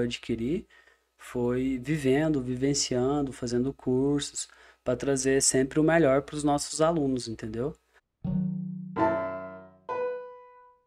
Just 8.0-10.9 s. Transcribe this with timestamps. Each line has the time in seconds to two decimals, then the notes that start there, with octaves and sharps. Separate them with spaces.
8.24 D#3 F#3
8.96 F#2 E4 A5
9.89 B4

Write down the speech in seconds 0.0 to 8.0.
adquiri, foi vivendo, vivenciando, fazendo cursos, para trazer sempre o melhor para os nossos alunos, entendeu?